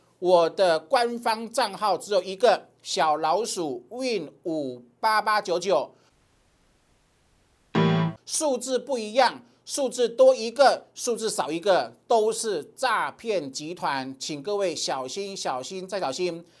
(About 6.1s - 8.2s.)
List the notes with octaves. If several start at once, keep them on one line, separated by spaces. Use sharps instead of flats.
A2 E3 G3 A#3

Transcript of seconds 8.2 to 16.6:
数字不一样，数字多一个，数字少一个，都是诈骗集团，请各位小心小心再小心。